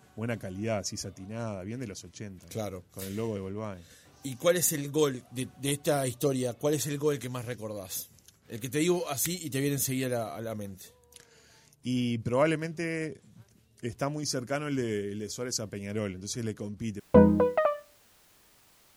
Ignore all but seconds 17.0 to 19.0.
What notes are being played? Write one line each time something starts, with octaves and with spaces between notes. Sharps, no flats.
F2 F3 G#3 D#4 B4
B4
D#5
D5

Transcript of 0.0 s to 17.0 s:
buena calidad, así satinada, bien de los 80. Claro. Con el logo de Volkswagen. ¿Y cuál es el gol de, esta historia? ¿Cuál es el gol que más recordás? El que te digo así y te viene enseguida a la mente. Y probablemente está muy cercano el de, Suárez a Peñarol, entonces le compite.